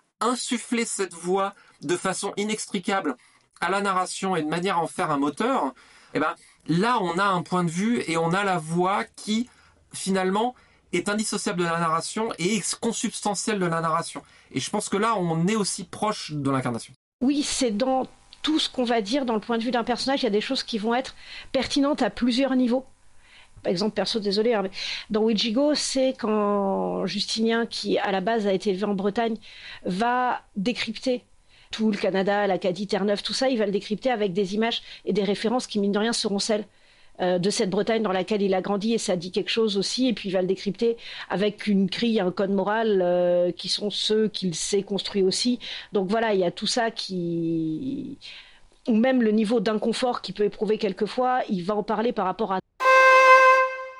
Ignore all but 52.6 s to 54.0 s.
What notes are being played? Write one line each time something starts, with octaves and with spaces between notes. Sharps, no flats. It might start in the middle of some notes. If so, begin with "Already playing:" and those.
C5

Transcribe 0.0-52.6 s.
insuffler cette voix de façon inextricable à la narration et de manière à en faire un moteur, eh ben là on a un point de vue et on a la voix qui finalement est indissociable de la narration et consubstantielle de la narration. Et je pense que là on est aussi proche de l'incarnation. Oui, c'est dans tout ce qu'on va dire dans le point de vue d'un personnage, il y a des choses qui vont être pertinentes à plusieurs niveaux. Par exemple, perso, désolé, hein, dans Ouijigo, c'est quand Justinien, qui à la base a été élevé en Bretagne, va décrypter tout le Canada, l'Acadie, Terre-Neuve, tout ça, il va le décrypter avec des images et des références qui, mine de rien, seront celles euh, de cette Bretagne dans laquelle il a grandi et ça dit quelque chose aussi et puis il va le décrypter avec une grille, un code moral euh, qui sont ceux qu'il s'est construit aussi. Donc voilà, il y a tout ça qui ou même le niveau d'inconfort qu'il peut éprouver quelquefois, il va en parler par rapport à